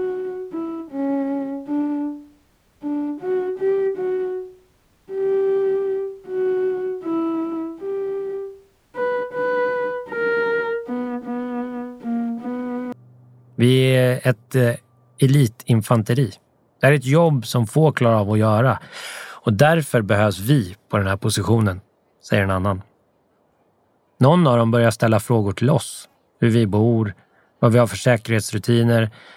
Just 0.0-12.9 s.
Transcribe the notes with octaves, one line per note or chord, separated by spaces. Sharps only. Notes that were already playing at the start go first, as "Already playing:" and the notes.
Already playing: F#4
E4
C#4
D4
D4
F#4
G4
F#4
G4
F#4
E4
G4
B4
B4
A#4
B3
B3
A#3
B3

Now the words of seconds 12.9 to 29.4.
Vi är ett eh, elitinfanteri. Det är ett jobb som få klarar av att göra och därför behövs vi på den här positionen, säger en annan. Någon av dem börjar ställa frågor till oss. Hur vi bor, vad vi har för säkerhetsrutiner,